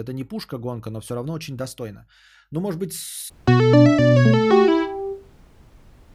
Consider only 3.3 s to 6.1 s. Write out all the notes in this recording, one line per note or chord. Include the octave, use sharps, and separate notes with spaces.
B2 F#4
A4
D4 D5
E5
B2 D5
C#5
A3
A4
F#4 G4
E4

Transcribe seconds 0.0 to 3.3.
Это не пушка-гонка, но все равно очень достойно. Ну, может быть,